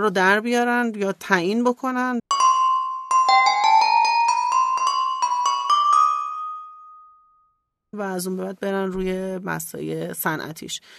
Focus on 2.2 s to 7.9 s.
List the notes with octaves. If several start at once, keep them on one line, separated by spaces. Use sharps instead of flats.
C#6
C6
C6
G5
G#5
A5
A#5
A#5
B5
C6
C6
C#6
B5
C#6
D6
D#6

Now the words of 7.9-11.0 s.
و از اون بعد برن روی مسای صنعتیش.